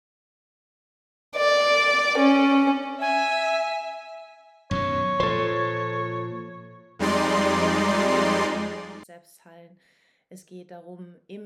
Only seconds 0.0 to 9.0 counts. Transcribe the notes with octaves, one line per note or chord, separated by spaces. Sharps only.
D5
C#4
E5 G#5
F#2 B2 D#3 C#5
A#2 F3 A4 C5
F2 G3 G#3 D#4 D5 C6